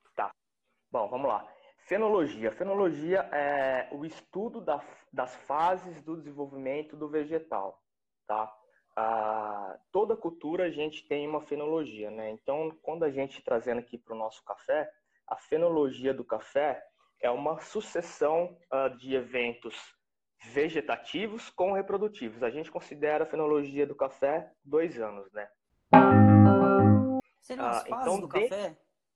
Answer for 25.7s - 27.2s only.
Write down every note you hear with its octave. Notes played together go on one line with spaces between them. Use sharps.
G3 C4
G#2
G#2
G3
G3
G#2